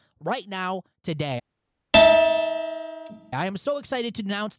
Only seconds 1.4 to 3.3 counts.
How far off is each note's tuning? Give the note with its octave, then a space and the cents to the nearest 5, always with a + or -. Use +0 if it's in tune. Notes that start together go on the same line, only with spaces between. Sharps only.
D#4 +35 E5 +0 A5 +0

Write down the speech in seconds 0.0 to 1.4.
right now today.